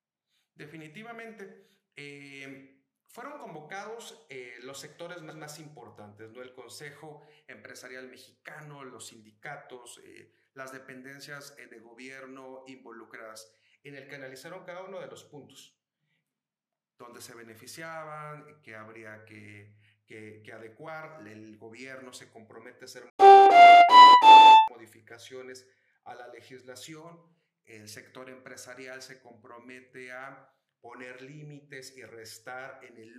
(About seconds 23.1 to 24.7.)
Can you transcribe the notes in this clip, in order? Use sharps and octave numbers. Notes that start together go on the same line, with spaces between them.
G4
F5
B5
A5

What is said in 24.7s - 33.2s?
modificaciones a la legislación, el sector empresarial se compromete a poner límites y restar en el